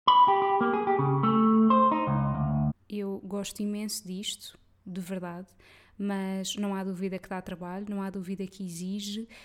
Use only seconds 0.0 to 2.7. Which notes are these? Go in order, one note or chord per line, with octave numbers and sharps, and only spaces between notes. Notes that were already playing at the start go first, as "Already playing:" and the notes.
B5
G4
G4
A#3
G#4
G4
C#3
A3
C5
D#4
C#2
D2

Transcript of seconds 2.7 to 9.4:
Eu gosto imenso disto, de verdade, mas não há dúvida que dá trabalho, não há dúvida que exige,